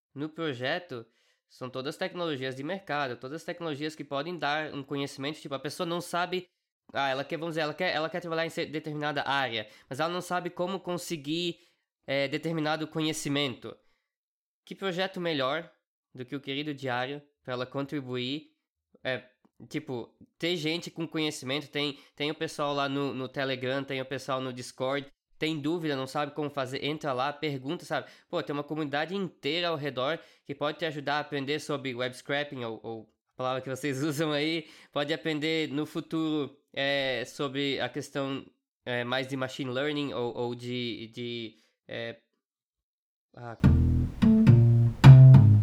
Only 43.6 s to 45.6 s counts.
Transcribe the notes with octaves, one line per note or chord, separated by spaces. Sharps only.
E1
A3
A#2
C3
G#1